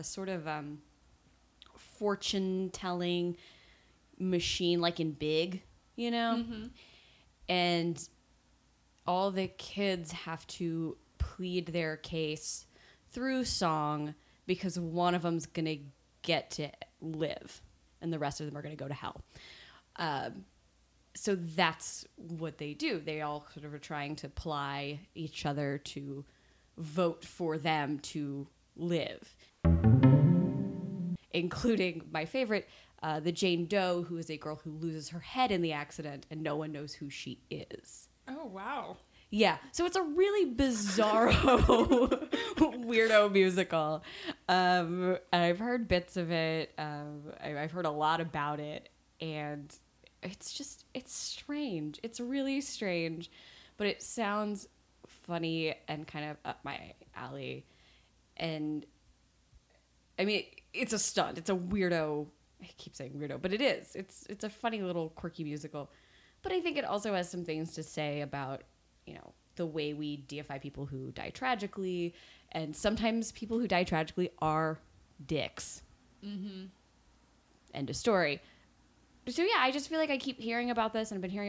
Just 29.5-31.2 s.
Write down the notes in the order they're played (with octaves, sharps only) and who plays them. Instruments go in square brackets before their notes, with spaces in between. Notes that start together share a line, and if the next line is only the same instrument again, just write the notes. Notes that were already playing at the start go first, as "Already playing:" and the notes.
[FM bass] E2
A2
C3
C3
D3
F3
G3
F3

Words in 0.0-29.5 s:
sort of um, fortune-telling machine, like in Big, you know, and all the kids have to plead their case through song because one of them's gonna get to live and the rest of them are gonna go to hell. Um, so that's what they do. They all sort of are trying to ply each other to vote for them to live,